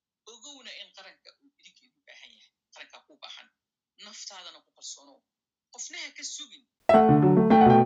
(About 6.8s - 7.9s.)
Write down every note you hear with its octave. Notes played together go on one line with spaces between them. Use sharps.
E5
A3 F#5
D3
F#3
A3
A3 G5
F#5
B2 G5